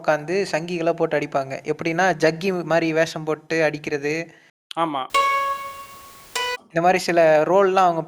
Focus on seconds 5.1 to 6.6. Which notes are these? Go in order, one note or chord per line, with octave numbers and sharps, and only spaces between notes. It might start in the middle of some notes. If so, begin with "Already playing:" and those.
C#5
B4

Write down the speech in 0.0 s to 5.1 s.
உட்காந்து சங்கிகளை போட்டு அடிப்பாங்க. எப்படின்னா ஜக்கி மாதிரி வேஷம் போட்டு அடிக்கிறது. ஆமா.